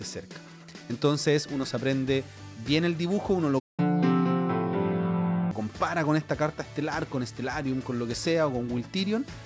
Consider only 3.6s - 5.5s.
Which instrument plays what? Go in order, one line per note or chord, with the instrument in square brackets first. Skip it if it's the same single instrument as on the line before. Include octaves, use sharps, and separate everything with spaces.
[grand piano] D3 [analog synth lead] F3
[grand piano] C3 C4
C3 C4
A2 A3
G2 G3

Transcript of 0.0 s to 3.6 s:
cerca. Entonces uno se aprende bien el dibujo, uno lo